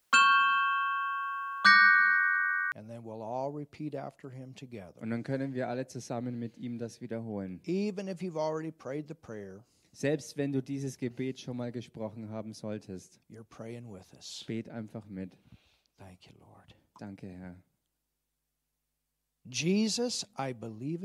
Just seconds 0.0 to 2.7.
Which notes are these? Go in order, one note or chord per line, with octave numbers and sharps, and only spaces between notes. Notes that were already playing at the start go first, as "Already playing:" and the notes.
C#6 F6 G6 E7 G7
D6 F#6 G6 A#6 C#7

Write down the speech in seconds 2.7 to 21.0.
and then we'll all repeat after him together. Und dann können wir alle zusammen mit ihm das wiederholen. Even if you've already prayed the prayer, Selbst wenn du dieses Gebet schon mal gesprochen haben solltest, you're praying with us. bet einfach mit. Thank you, Lord. Danke, Herr. Jesus, I believe